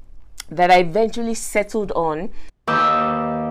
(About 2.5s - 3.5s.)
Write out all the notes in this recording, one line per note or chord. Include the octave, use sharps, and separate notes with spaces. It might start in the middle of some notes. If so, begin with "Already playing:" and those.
D#2 B4 D#5 D6 E6 G6